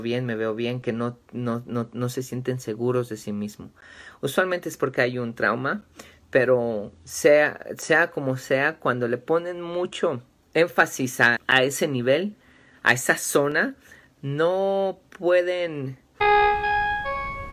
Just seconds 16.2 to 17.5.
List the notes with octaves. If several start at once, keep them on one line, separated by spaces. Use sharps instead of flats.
G#4
G#5
C#5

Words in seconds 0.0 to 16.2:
bien, me veo bien, que no, no, no, no se sienten seguros de sí mismo. Usualmente es porque hay un trauma, pero sea, sea como sea, cuando le ponen mucho énfasis a, a ese nivel, a esa zona, no pueden